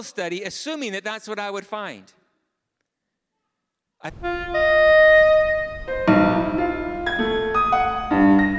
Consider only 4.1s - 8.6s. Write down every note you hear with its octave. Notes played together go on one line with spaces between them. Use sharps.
F4
D#5
C5
B1
E4
F4
G#6
A3
D#6
F#5
G2
A#6